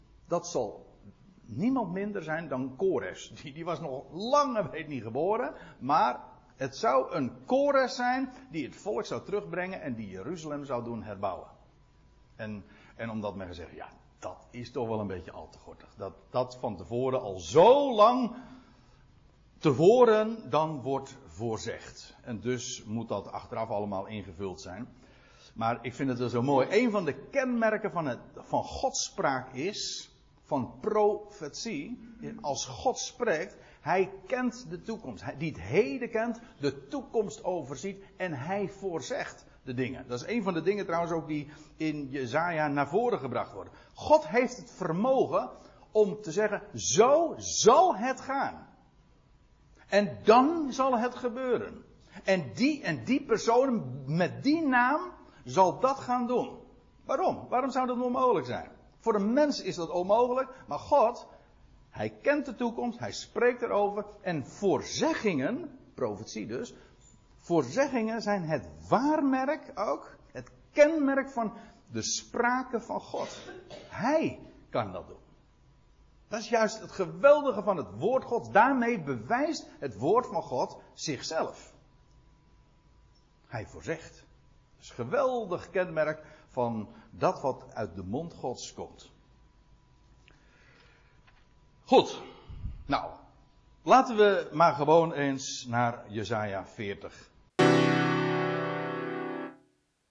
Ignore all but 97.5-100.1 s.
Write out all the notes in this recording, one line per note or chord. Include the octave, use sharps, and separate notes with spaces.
C3 E3 D4 F#4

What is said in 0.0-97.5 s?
Dat zal niemand minder zijn dan Kores. Die, die was nog lang weet niet geboren. Maar het zou een Kores zijn die het volk zou terugbrengen en die Jeruzalem zou doen herbouwen. En, en omdat men gezegd, ja, dat is toch wel een beetje al te gortig. Dat dat van tevoren al zo lang tevoren dan wordt voorzegd. En dus moet dat achteraf allemaal ingevuld zijn. Maar ik vind het wel zo mooi. Een van de kenmerken van, het, van Godspraak is, van profetie, als God spreekt, hij kent de toekomst. Hij, die het heden kent, de toekomst overziet en hij voorzegt de dingen. Dat is een van de dingen trouwens ook die in Jezaja naar voren gebracht worden. God heeft het vermogen om te zeggen, zo zal het gaan. En dan zal het gebeuren. En die en die persoon met die naam zal dat gaan doen. Waarom? Waarom zou dat onmogelijk zijn? Voor een mens is dat onmogelijk, maar God, hij kent de toekomst, hij spreekt erover en voorzeggingen, profetie dus, voorzeggingen zijn het waarmerk ook, het kenmerk van de sprake van God. Hij kan dat doen. Dat is juist het geweldige van het woord God. Daarmee bewijst het woord van God zichzelf. Hij voorzegt. Dat is een geweldig kenmerk van dat wat uit de mond Gods komt. Goed. Nou, laten we maar gewoon eens naar Jesaja 40